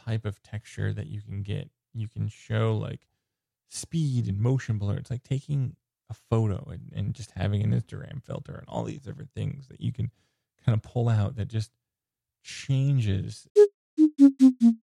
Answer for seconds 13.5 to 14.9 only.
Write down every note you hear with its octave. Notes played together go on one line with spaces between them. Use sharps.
G#4
D#4
C#4
C4
A#3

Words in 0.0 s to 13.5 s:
type of texture that you can get. You can show like speed and motion blur. It's like taking a photo and, and just having an Instagram filter and all these different things that you can kind of pull out that just changes